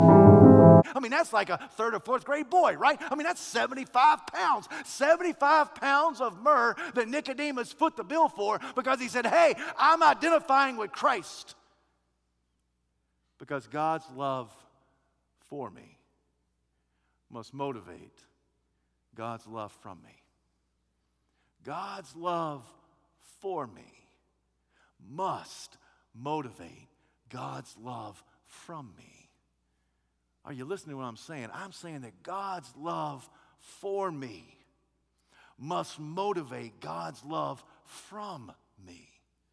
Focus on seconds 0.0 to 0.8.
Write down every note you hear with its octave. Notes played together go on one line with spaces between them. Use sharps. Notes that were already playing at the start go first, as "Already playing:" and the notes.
Already playing: G#2 E3 C4
G3
G#2
C4
E3